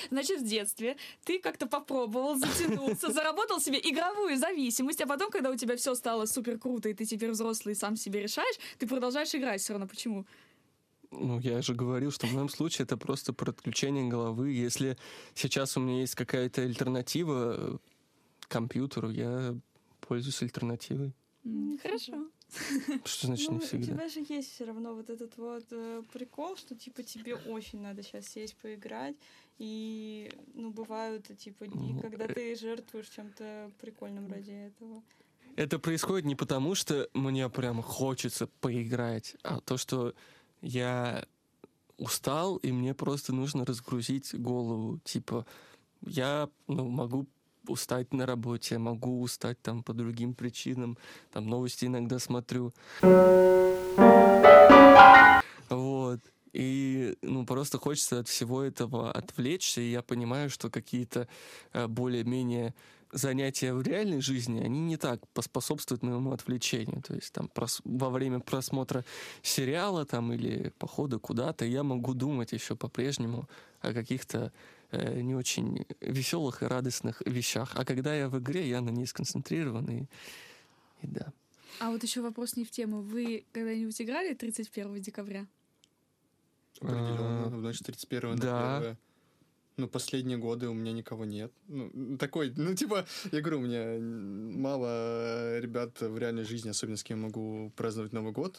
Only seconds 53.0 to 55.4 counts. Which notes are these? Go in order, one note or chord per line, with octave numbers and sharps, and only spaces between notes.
F#3
G3 A#3
G#4 D5 E5 F#5
C#4 F#5 B5 D6
G5 G#5 B5 C6 F6
F#6 A#6 C7